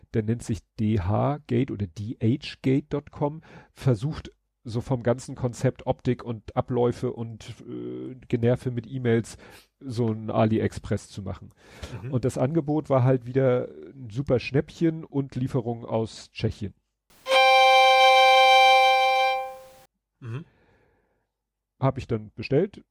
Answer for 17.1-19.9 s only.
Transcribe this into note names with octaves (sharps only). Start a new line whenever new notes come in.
C5 G5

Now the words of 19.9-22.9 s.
Mhm. Habe ich dann bestellt.